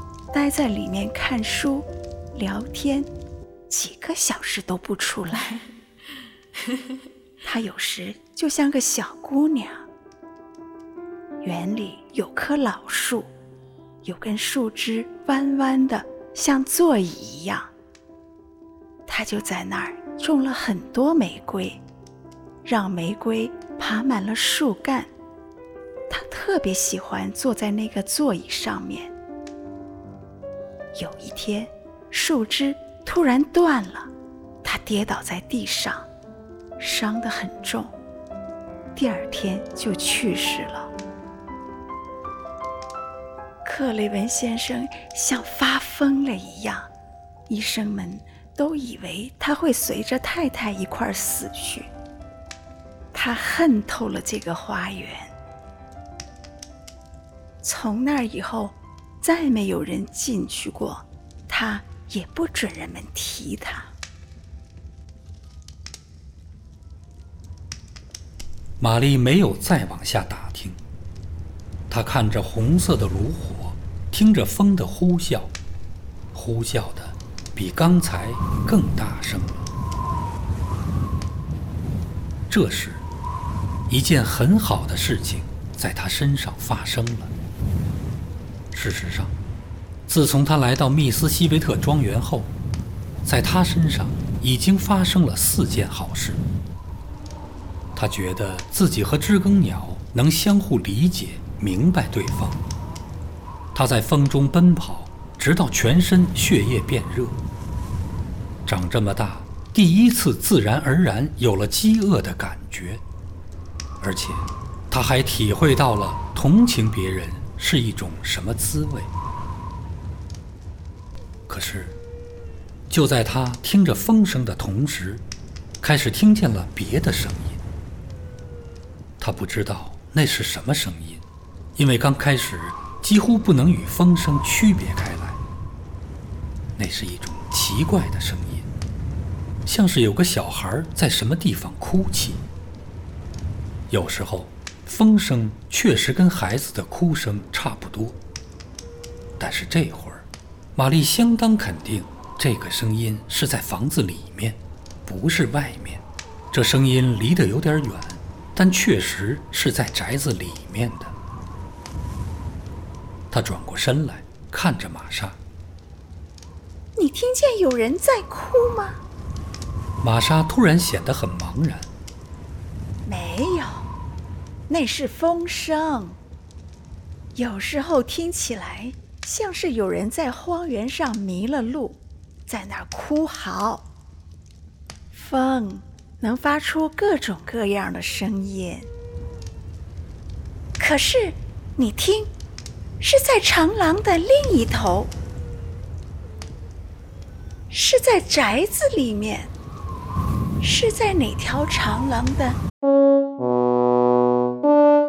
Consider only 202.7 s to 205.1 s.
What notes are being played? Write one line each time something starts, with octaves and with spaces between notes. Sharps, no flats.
C#4
B2
D4